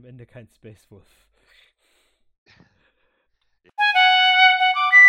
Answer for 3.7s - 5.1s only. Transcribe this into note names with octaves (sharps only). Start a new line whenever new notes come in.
G#5
F#5
F#5
D6
B6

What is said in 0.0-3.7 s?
Ende kein Space Wolf. ich